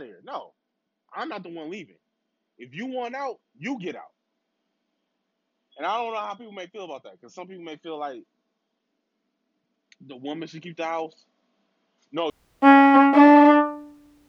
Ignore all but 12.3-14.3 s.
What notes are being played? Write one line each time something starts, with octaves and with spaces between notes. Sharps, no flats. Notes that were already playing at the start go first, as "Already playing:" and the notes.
C#4
D4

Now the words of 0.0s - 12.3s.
of here. No, I'm not the one leaving. If you want out, you get out. And I don't know how people may feel about that because some people may feel like the woman should keep the house. No,